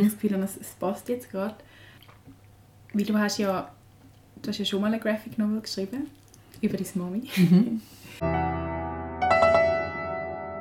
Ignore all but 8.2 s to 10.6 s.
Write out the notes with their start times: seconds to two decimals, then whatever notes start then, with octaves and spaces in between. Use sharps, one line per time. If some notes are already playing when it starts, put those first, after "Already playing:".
Already playing: E2 C3 E3 E5
8.34 F#5
9.22 F#5
9.31 E5
9.42 E5
9.54 E5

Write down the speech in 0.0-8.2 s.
das Gefühl habe, es passt jetzt gerade. Weil du hast ja, du hast ja schon mal eine Graphic Novel geschrieben über deine Mami. Mhm.